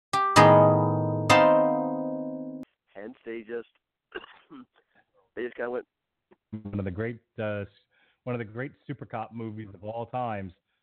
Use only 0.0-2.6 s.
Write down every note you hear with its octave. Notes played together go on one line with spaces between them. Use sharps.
G4
A2 D#3 B3 D#4 G#4
B3 C4 D#4 C5 F5 A5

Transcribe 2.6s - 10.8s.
hence they just they just kind of went, One of the great uh, one of the great super cop movies of all times,